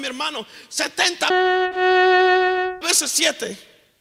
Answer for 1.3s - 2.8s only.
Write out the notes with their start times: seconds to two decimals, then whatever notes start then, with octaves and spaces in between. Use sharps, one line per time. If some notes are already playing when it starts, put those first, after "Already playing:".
Already playing: F#4
1.76 F#4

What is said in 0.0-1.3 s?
mi hermano? 70